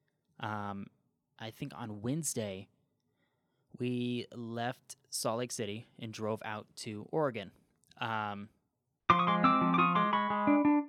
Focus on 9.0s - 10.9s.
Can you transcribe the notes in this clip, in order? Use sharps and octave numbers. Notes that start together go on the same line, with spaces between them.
F3 C6 D6
C#6 D#6
G#3 C6 D6
C4 D6 E6
F3
D6
F4 C#6 D#6
G#3 C6 D6
G#3 B5 C#6
G#3
D4
D4